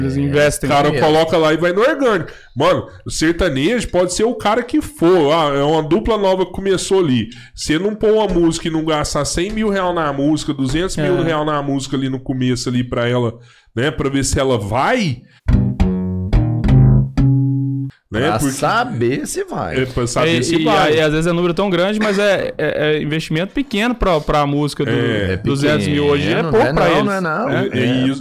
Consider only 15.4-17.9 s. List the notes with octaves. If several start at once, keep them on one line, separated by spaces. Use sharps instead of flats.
G2 B2
F#2
A#2 D#3
G#1 C3
C3 C#4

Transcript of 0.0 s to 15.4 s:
Eles investem. O cara mesmo. coloca lá e vai no orgânico. Mano, o sertanejo pode ser o cara que for. Ah, é uma dupla nova que começou ali. Você não pôr uma música e não gastar 100 mil real na música, 200 mil É. real na música ali no começo ali pra ela, né? Pra ver se ela vai,